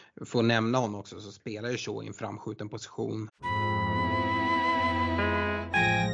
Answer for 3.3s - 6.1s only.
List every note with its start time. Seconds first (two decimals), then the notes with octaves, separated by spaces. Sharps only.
3.43 F2 G#2 B5
3.88 B3 C4 E4
4.73 F2
5.19 G#3
5.74 A1 F3 G#3 G5 G#5 A#6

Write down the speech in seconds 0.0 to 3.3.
för att nämna honom också så spelar ju Shaw i en framskjuten position.